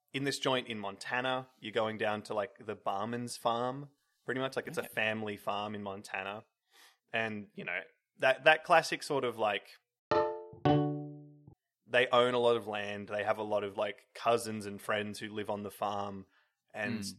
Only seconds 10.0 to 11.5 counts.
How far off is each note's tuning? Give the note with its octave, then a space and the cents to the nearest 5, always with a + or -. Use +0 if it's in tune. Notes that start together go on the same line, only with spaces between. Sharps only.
F4 +0 A4 +0 D5 +45
D3 +0 F#4 +0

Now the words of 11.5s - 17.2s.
they own a lot of land. They have a lot of like cousins and friends who live on the farm, and Mm.